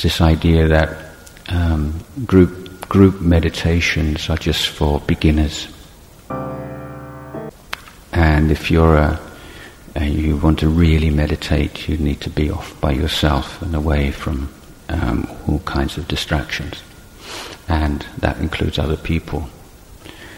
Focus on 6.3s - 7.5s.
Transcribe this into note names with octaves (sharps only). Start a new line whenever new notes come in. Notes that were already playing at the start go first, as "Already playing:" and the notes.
Already playing: D2 C3 G3 C4 D6
D#3 A3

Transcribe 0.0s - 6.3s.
this idea that um, group group meditations are just for beginners.